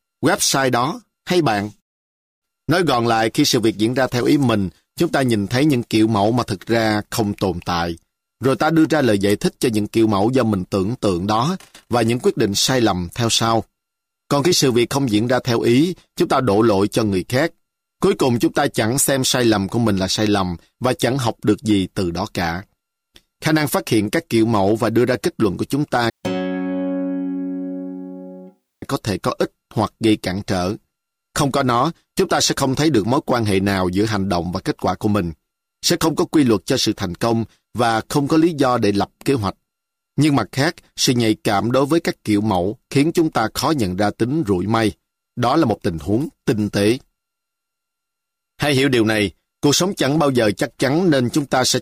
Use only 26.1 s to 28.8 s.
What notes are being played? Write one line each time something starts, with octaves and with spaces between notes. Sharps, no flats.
F#3 C#4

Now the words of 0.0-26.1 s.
Website đó hay bạn? Nói gọn lại, khi sự việc diễn ra theo ý mình, chúng ta nhìn thấy những kiểu mẫu mà thực ra không tồn tại. Rồi ta đưa ra lời giải thích cho những kiểu mẫu do mình tưởng tượng đó và những quyết định sai lầm theo sau. Còn khi sự việc không diễn ra theo ý, chúng ta đổ lỗi cho người khác. Cuối cùng chúng ta chẳng xem sai lầm của mình là sai lầm và chẳng học được gì từ đó cả. Khả năng phát hiện các kiểu mẫu và đưa ra kết luận của chúng ta